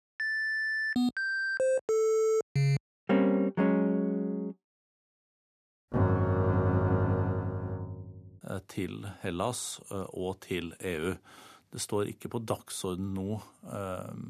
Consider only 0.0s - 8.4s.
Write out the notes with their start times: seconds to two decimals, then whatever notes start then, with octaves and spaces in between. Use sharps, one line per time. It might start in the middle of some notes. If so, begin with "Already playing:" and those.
0.20 A6
0.96 B3
1.17 G6
1.60 C5
1.89 A4
2.56 C#3
3.09 G3 A#3 C4 C#4
3.57 F#3 G#3 C#4
5.91 G#1 F#2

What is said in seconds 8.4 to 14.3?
til Hellas eh, og til EU. Det står ikke på dagsorden nå eh,